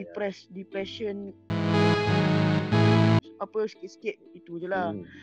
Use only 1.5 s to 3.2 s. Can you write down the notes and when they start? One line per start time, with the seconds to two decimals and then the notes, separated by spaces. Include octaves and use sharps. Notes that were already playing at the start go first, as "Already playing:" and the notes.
Already playing: G#2 E3
1.74 G#4
2.07 G#2 D#3 F#3
2.72 A2 E3 G#4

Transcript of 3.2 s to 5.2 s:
apa sikit-sikit itu je lah Hmm.